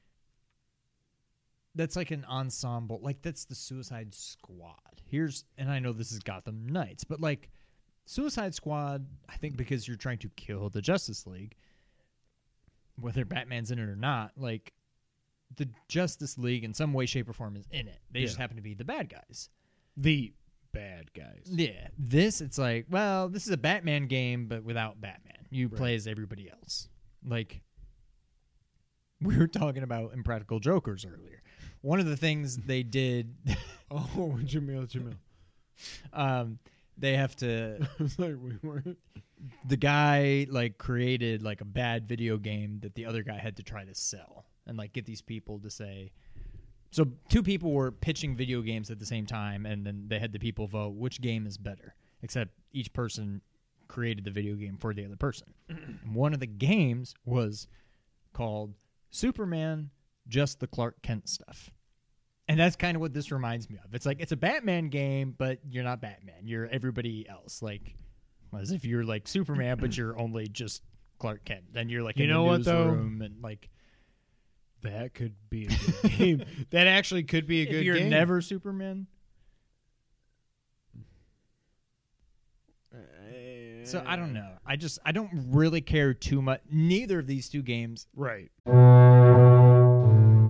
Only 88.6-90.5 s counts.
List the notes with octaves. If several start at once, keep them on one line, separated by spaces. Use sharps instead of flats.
B2
B2
A2